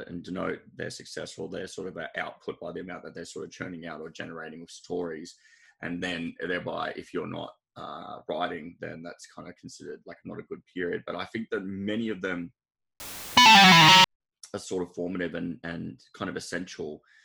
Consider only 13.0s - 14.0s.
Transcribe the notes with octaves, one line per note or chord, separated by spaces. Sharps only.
B3
A3
G3
F#3
E3
D#3
F#3